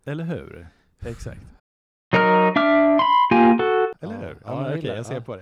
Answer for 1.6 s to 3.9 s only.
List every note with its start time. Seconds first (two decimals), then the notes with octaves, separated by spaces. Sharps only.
2.13 F#3 D#4 A#4 A#5 F6
2.56 D4 E5 D6 F6
2.99 B5 C6
3.31 A#3 F4 G4 G#5
3.59 F#4 A4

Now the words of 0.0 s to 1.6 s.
Eller hur? Exakt.